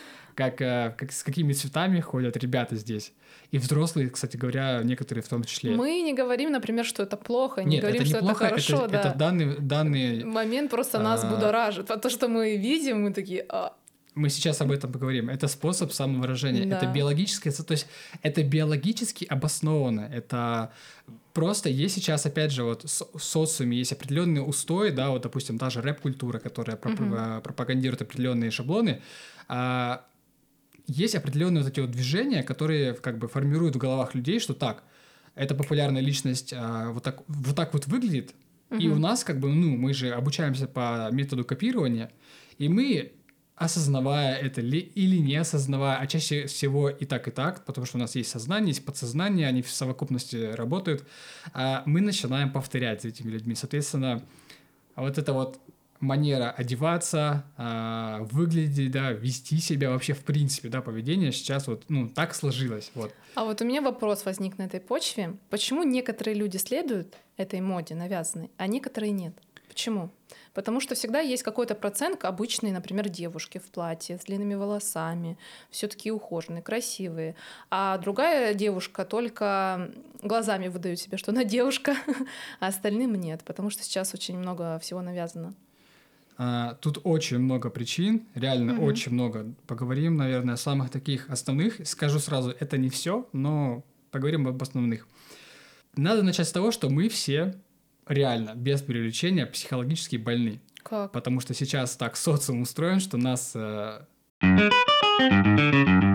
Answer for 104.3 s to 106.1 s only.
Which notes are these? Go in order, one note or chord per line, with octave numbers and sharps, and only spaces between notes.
F#2
G#3
B4
D5
G#4
C4
G2
G#2
D3
C#3
F#2
G2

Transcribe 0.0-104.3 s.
Как, э, как с какими цветами ходят ребята здесь. И взрослые, кстати говоря, некоторые в том числе. Мы не говорим, например, что это плохо, не Нет, говорим, это что неплохо, это хорошо, это, да. это данные, данные Момент просто нас А. будоражит. Потому что мы видим, мы такие, а, мы сейчас об этом поговорим. Это способ самовыражения. Да. Это биологическое, то есть это биологически обосновано. Это просто есть сейчас, опять же, вот в социуме есть определенные устои, да, вот, допустим, та же рэп-культура, которая э, пропагандирует определенные шаблоны. А, есть определенные вот эти вот движения, которые как бы формируют в головах людей, что так, эта популярная личность а, вот, так, вот так вот выглядит, и Мгм. у нас как бы, ну, мы же обучаемся по методу копирования, и мы, осознавая это ли, или не осознавая, а чаще всего и так, и так, потому что у нас есть сознание, есть подсознание, они в совокупности работают, а, мы начинаем повторять за этими людьми. Соответственно, вот это вот манера одеваться, а, выглядеть, да, вести себя вообще в принципе, да, поведение сейчас вот, ну, так сложилось, вот. А вот у меня вопрос возник на этой почве. Почему некоторые люди следуют этой моде навязанной, а некоторые нет? Почему? Потому что всегда есть какой-то процент обычной, например, девушки в платье с длинными волосами, все таки ухоженные, красивые. А другая девушка только глазами выдает себе, что она девушка, а остальным нет, потому что сейчас очень много всего навязано. А, Тут очень много причин, реально Мгм. очень много. Поговорим, наверное, о самых таких основных. Скажу сразу, это не все, но поговорим об основных. Надо начать с того, что мы все реально, без преувеличения, психологически больны. Как? Потому что сейчас так социум устроен, что нас э,